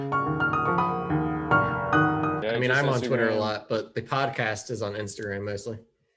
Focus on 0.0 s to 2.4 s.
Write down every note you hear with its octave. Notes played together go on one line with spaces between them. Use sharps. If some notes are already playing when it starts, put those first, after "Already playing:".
Already playing: C#3
C#6 F6
D#2
F6
D#6
F3 C#6
B5 D#6
D#2
F1 C#6 F6
D#3 D#6 F#6
D#6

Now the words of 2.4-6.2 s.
Yeah, I mean, I'm on Twitter a lot, but the podcast is on Instagram mostly.